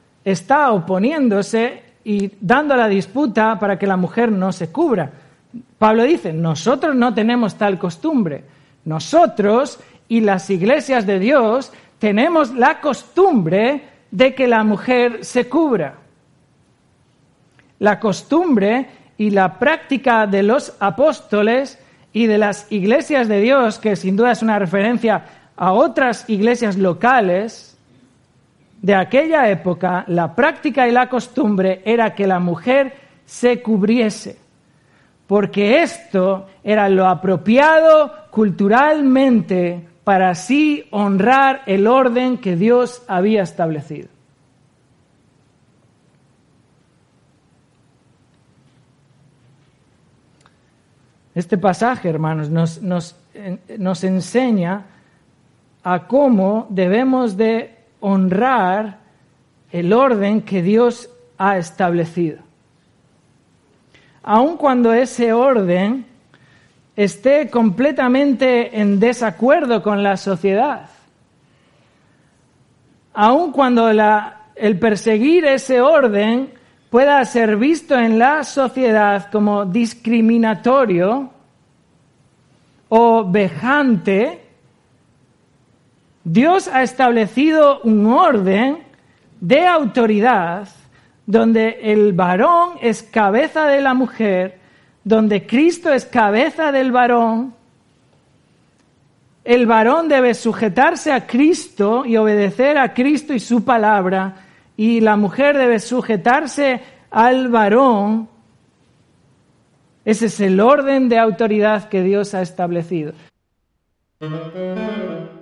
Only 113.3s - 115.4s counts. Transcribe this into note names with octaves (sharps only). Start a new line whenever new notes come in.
D#3
E3
F#3
A3
G#3
F#3
E3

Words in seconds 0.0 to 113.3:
está oponiéndose y dando la disputa para que la mujer no se cubra. Pablo dice, nosotros no tenemos tal costumbre. Nosotros y las iglesias de Dios tenemos la costumbre de que la mujer se cubra. La costumbre y la práctica de los apóstoles y de las iglesias de Dios, que sin duda es una referencia a otras iglesias locales de aquella época, la práctica y la costumbre era que la mujer se cubriese, porque esto era lo apropiado culturalmente para así honrar el orden que Dios había establecido. Este pasaje, hermanos, nos, nos, enseña a cómo debemos de honrar el orden que Dios ha establecido. Aun cuando ese orden esté completamente en desacuerdo con la sociedad, aun cuando el perseguir ese orden pueda ser visto en la sociedad como discriminatorio o vejante, Dios ha establecido un orden de autoridad donde el varón es cabeza de la mujer, donde Cristo es cabeza del varón. El varón debe sujetarse a Cristo y obedecer a Cristo y su palabra, y la mujer debe sujetarse al varón. Ese es el orden de autoridad que Dios ha establecido.